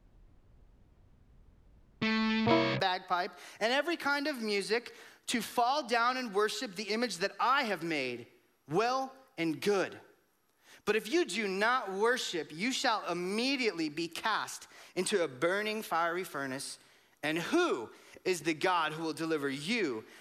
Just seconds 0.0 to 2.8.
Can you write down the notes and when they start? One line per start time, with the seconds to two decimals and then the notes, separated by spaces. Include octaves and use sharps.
2.02 A3
2.47 C2 A#3 E4 C#5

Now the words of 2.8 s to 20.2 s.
bagpipe, and every kind of music, to fall down and worship the image that I have made, well and good. But if you do not worship, you shall immediately be cast into a burning fiery furnace. And who is the God who will deliver you